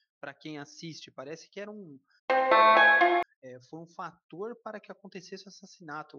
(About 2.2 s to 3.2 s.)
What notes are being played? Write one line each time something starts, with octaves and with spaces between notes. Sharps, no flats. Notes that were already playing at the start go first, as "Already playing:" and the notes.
C4
A3
G#5
F4